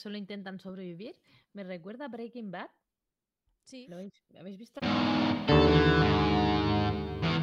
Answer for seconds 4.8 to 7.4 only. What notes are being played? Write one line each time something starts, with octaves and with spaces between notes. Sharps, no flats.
E2 G#2
D#2 D3 A4
E3
G#2
E2 E3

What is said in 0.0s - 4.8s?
solo intentan sobrevivir me recuerda a Breaking Bad. Sí. ¿Lo habéis, ¿habéis visto